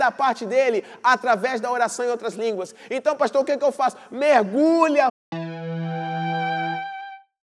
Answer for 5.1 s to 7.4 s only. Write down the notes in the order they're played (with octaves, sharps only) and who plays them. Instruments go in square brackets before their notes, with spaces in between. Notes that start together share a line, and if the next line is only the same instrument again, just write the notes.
[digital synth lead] E3
[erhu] G5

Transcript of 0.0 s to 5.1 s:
da parte dele através da oração em outras línguas. Então, pastor, o que, é que eu faço? Mergulha,